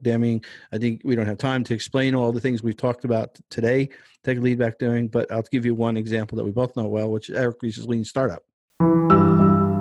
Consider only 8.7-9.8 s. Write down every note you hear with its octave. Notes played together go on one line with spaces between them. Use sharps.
E3
G2 E6
G2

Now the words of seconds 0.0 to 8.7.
Deming. I think we don't have time to explain all the things we've talked about today. Take a lead back doing, but I'll give you one example that we both know well, which is Eric Ries's Lean Startup.